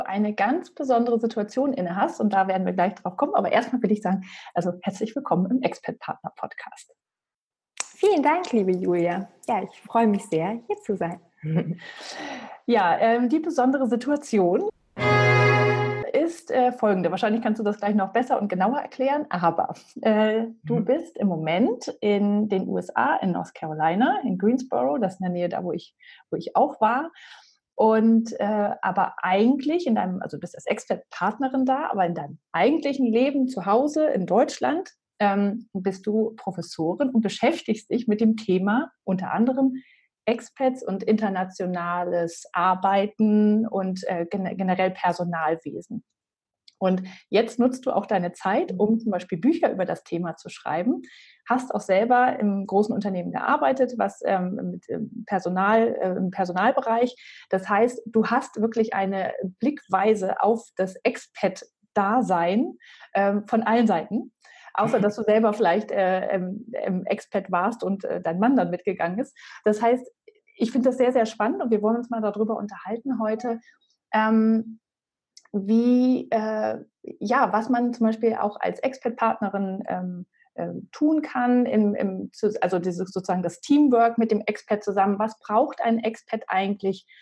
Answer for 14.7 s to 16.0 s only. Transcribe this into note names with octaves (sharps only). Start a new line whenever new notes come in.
B2 C4 G#4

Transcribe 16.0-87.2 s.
ist äh, folgende. Wahrscheinlich kannst du das gleich noch besser und genauer erklären, aber äh, du mhm. bist im Moment in den USA, in North Carolina, in Greensboro, das ist in der Nähe da, wo ich, wo ich auch war. Und äh, aber eigentlich in deinem, also du bist als Expert-Partnerin da, aber in deinem eigentlichen Leben zu Hause in Deutschland ähm, bist du Professorin und beschäftigst dich mit dem Thema unter anderem Expats und internationales Arbeiten und äh, generell Personalwesen. Und jetzt nutzt du auch deine Zeit, um zum Beispiel Bücher über das Thema zu schreiben. Hast auch selber im großen Unternehmen gearbeitet, was ähm, mit ähm, Personal, äh, im Personalbereich. Das heißt, du hast wirklich eine Blickweise auf das Expat-Dasein ähm, von allen Seiten. Außer, dass du selber vielleicht äh, im Expat warst und äh, dein Mann dann mitgegangen ist. Das heißt, ich finde das sehr, sehr spannend und wir wollen uns mal darüber unterhalten heute, ähm, wie, äh, ja, was man zum Beispiel auch als Expert-Partnerin ähm, äh, tun kann, im, im, also dieses, sozusagen das Teamwork mit dem Expert zusammen. Was braucht ein Expert eigentlich?